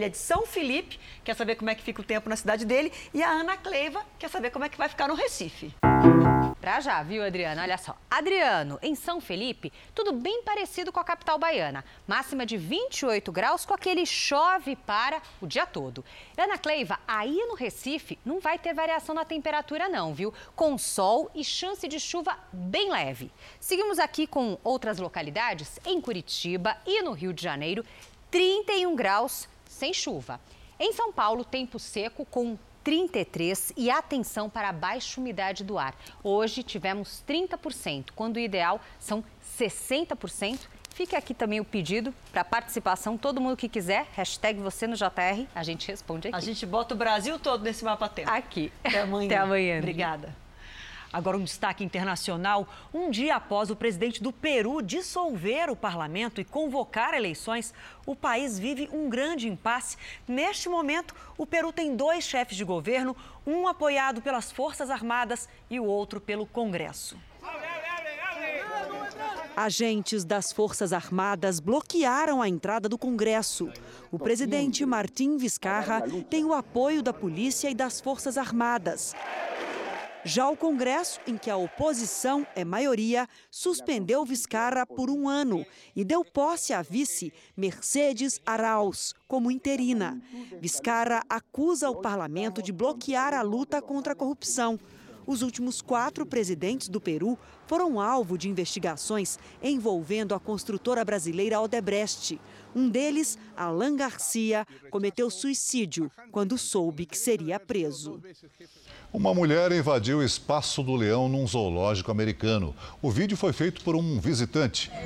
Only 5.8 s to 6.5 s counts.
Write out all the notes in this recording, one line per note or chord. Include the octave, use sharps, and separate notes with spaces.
C2
C3 E3
C2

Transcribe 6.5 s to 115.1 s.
Pra já, viu, Adriana? Olha só. Adriano, em São Felipe, tudo bem parecido com a capital baiana. Máxima de 28 graus com aquele chove para o dia todo. Ana Cleiva, aí no Recife não vai ter variação na temperatura não, viu? Com sol e chance de chuva bem leve. Seguimos aqui com outras localidades. Em Curitiba e no Rio de Janeiro, 31 graus sem chuva. Em São Paulo, tempo seco com 33 e atenção para a baixa umidade do ar. Hoje tivemos 30%, quando o ideal são 60%. Fique aqui também o pedido para participação, todo mundo que quiser, hashtag você no JR, a gente responde aqui. A gente bota o Brasil todo nesse mapa tempo. Aqui. Até amanhã. Até amanhã. Obrigada. Agora, um destaque internacional: um dia após o presidente do Peru dissolver o parlamento e convocar eleições, o país vive um grande impasse. Neste momento, o Peru tem dois chefes de governo, um apoiado pelas Forças Armadas e o outro pelo Congresso. Agentes das Forças Armadas bloquearam a entrada do Congresso. O presidente Martim Vizcarra tem o apoio da polícia e das Forças Armadas. Já o Congresso, em que a oposição é maioria, suspendeu Viscarra por um ano e deu posse à vice Mercedes Arauz como interina. Viscarra acusa o parlamento de bloquear a luta contra a corrupção. Os últimos quatro presidentes do Peru foram alvo de investigações envolvendo a construtora brasileira Odebrecht. Um deles, Alan Garcia, cometeu suicídio quando soube que seria preso. Uma mulher invadiu o espaço do leão num zoológico americano. O vídeo foi feito por um visitante.